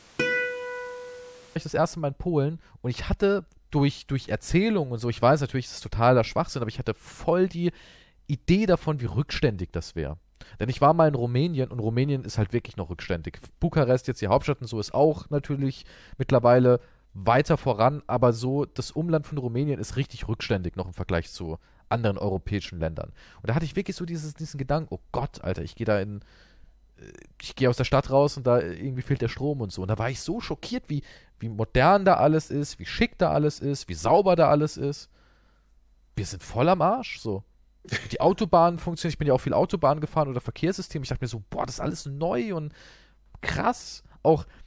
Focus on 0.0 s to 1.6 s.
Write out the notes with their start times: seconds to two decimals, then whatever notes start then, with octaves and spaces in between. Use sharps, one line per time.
0.19 B4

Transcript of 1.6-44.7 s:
ich das erste Mal in Polen und ich hatte durch, durch Erzählungen und so, ich weiß natürlich, das ist totaler Schwachsinn, aber ich hatte voll die Idee davon, wie rückständig das wäre. Denn ich war mal in Rumänien und Rumänien ist halt wirklich noch rückständig. Bukarest, jetzt die Hauptstadt und so, ist auch natürlich mittlerweile weiter voran, aber so das Umland von Rumänien ist richtig rückständig noch im Vergleich zu anderen europäischen Ländern. Und da hatte ich wirklich so dieses, diesen Gedanken, oh Gott, Alter, ich gehe da in, äh, ich gehe aus der Stadt raus und da irgendwie fehlt der Strom und so. Und da war ich so schockiert, wie, wie modern da alles ist, wie schick da alles ist, wie sauber da alles ist. Wir sind voll am Arsch, so. Die Autobahnen funktionieren, ich bin ja auch viel Autobahn gefahren oder Verkehrssystem. Ich dachte mir so, boah, das ist alles neu und krass. Auch,